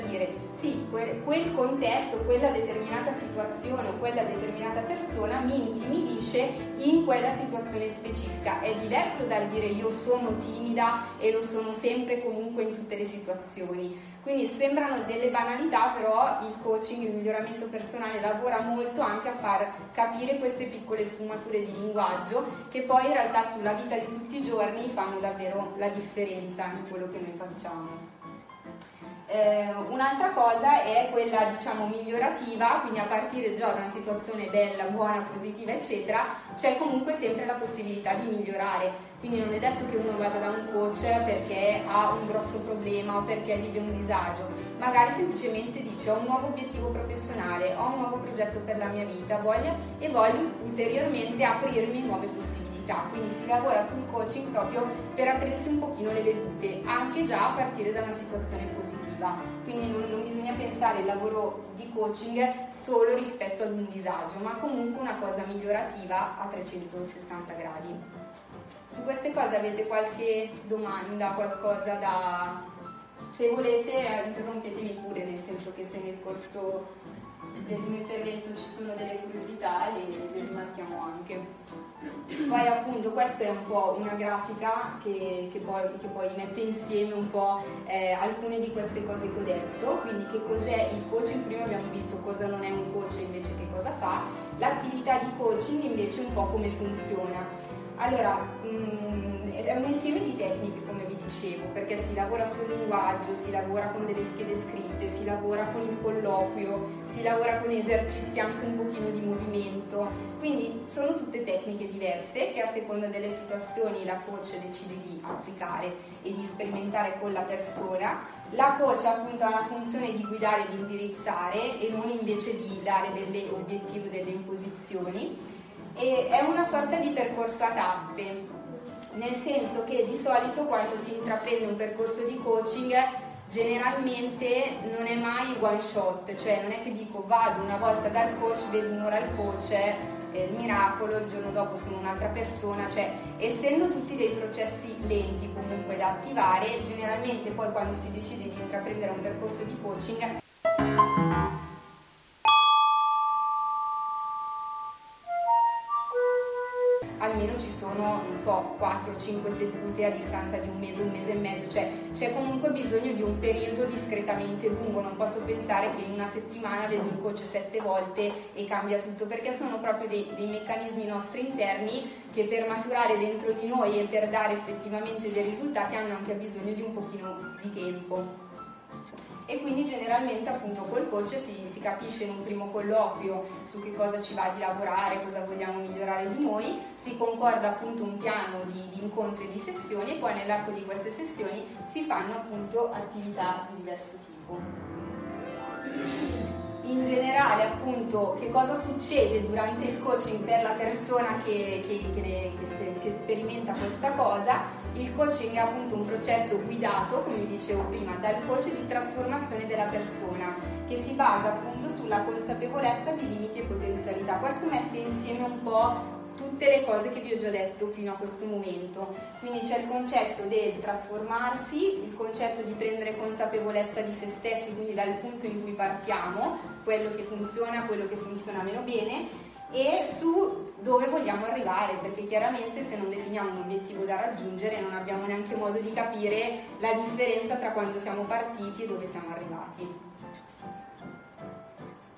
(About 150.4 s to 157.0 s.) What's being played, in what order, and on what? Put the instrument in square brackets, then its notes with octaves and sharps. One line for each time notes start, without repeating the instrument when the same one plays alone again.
[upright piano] E5
C#2
C6
E3
D#2
[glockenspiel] A5 D6
[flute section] F5
A#5
D6
B4
B4